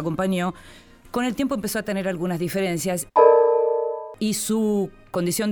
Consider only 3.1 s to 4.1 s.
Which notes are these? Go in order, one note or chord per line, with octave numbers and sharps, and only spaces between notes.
A4 A#4 D5 D#5 A5 B5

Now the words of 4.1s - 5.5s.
y su condición